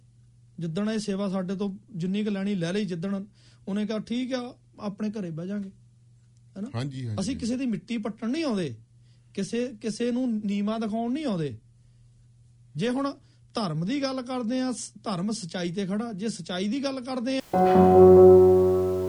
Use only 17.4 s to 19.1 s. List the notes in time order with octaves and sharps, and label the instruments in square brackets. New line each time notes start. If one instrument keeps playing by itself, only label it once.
[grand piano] F#3 [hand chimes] F#4 F#5
[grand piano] F#2
F#3
F#3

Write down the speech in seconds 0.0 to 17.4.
ਜਿੱਦਣ ਇਹ ਸੇਵਾ ਸਾਡੇ ਤੋਂ ਜਿੰਨੀ ਕੁ ਲੈਣੀ ਲੈ ਲਈ ਜਿੱਦਣ ਉਹਨੇ ਕਿਹਾ ਠੀਕ ਆ ਆਪਣੇ ਘਰੇ ਬਹਿ ਜਾਾਂਗੇ। ਹੈਨਾ? ਹਾਂਜੀ ਹਾਂਜੀ ਅਸੀਂ ਕਿਸੇ ਦੀ ਮਿੱਟੀ ਪੱਟਣ ਨਹੀਂ ਆਉਂਦੇ। ਕਿਸੇ ਕਿਸੇ ਨੂੰ ਨੀਵਾ ਦਿਖਾਉਣ ਨਹੀਂ ਆਉਂਦੇ। ਜੇ ਹੁਣ ਧਰਮ ਦੀ ਗੱਲ ਕਰਦੇ ਆ, ਸ- ਧਰਮ ਸਚਾਈ ਤੇ ਖੜਾ, ਜੇ ਸਚਾਈ ਦੀ ਗੱਲ ਕਰਦੇ